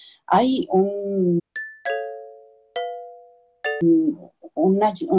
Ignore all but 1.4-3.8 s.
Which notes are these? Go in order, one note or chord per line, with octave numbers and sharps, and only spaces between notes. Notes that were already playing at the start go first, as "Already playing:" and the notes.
A6
A4 C#5 F5 G#6
B4 F5
A4 D5 F#5 A6